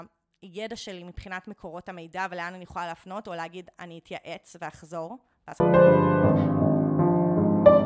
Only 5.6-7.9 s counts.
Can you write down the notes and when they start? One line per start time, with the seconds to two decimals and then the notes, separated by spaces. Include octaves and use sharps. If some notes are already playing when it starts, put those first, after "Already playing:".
Already playing: G1 F3 G#3 B4 D5
5.74 C5
5.87 G2
6.23 G#1
6.62 G#1
6.99 F3
7.37 G#2
7.66 D5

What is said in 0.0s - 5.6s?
הידע שלי מבחינת מקורות המידע ולאן אני יכולה להפנות, או להגיד, אני אתייעץ ואחזור, ואז